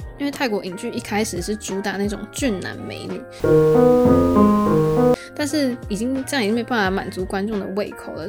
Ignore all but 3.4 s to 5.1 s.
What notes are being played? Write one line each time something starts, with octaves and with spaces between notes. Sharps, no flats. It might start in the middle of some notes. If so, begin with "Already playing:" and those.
D#3
B3
F2
G#3
D#3
B3